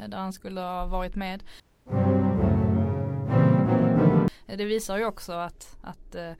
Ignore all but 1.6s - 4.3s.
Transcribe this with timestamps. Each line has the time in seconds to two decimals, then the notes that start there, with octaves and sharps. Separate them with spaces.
1.89 G2 C3 F#3 G3 C4
2.35 C#2 F#2 A2 C#3 F#3 A3
2.67 G#1 A2 C#3
3.28 A#2 C#3 E3 G3 C4
3.64 A#2 D#3 E3 F#3 C4
3.96 D3 D#3 F3 G3 A3 B3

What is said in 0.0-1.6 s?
eh, Där han skulle ha varit med.